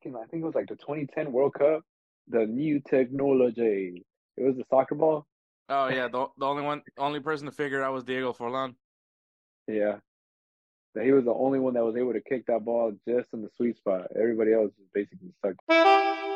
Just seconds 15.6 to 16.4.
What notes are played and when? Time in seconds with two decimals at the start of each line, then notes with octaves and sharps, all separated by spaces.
15.70 E4
15.85 G4